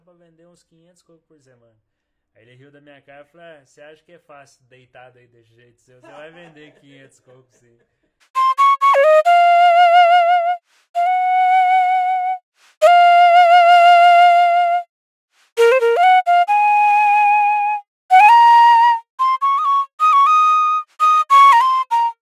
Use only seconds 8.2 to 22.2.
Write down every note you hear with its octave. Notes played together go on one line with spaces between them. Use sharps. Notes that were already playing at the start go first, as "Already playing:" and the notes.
C6
C#6
C#6
C#5
D#5
F5
F5
F#5
D#5
F5
A#4
C5
A#4
F5
F#5
F5
G#5
F#5
G#5
A#5
C6
C#6
D#6
C#6
D#6
C#6
D#6
D#6
C#6
A#5
C6
A#5